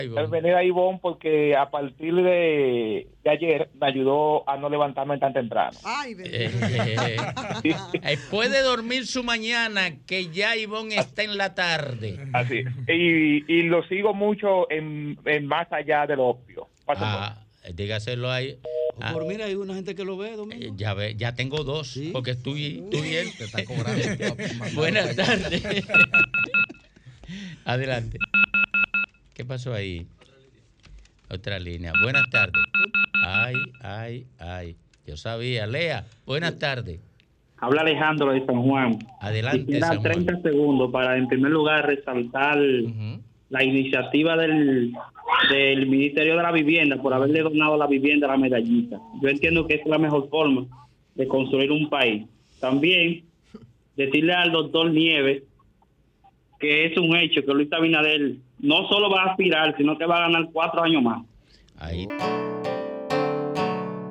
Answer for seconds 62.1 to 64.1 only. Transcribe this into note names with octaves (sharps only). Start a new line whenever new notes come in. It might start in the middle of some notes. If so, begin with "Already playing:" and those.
Already playing: D4 E4
B2 F#3 A3
C3 G3
D3 F#3 A3 C4
B2 F#3 A3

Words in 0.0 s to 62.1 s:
Ivonne. bienvenida a Ivonne porque a partir de, de, ayer me ayudó a no levantarme tan temprano. Ay, eh, eh, Puede dormir su mañana que ya Ivonne está en la tarde. Así. Y, y lo sigo mucho en, en más allá del opio. Ah, dígaselo ahí. Ah, por mira, hay una gente que lo ve, Domingo. Eh, ya ve, ya tengo dos, porque tú y, tú y él. Te está cobrando. Buenas tardes. Adelante. ¿Qué pasó ahí? Otra línea. Buenas tardes. Ay, ay, ay. Yo sabía. Lea, buenas tardes. Habla Alejandro de San Juan. Adelante. San 30 segundos para, en primer lugar, resaltar la iniciativa del, del Ministerio de la Vivienda por haberle donado la vivienda a la medallita. Yo entiendo que es la mejor forma de construir un país. También decirle al doctor Nieves que es un hecho que Luis Abinader no solo va a aspirar, sino que va a ganar cuatro años más. Ahí